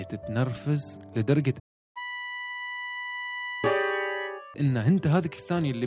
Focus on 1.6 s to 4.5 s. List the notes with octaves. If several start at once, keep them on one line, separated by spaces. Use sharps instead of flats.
B5
G4 G#4 C#5 D5